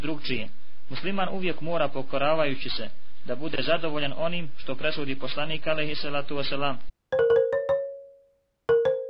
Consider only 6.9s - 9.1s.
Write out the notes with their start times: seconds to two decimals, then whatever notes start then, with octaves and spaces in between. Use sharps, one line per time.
7.12 C5
7.19 A#4
7.30 A#4
7.36 C5
7.53 C#5
7.69 C#5
8.69 A#4
8.85 C5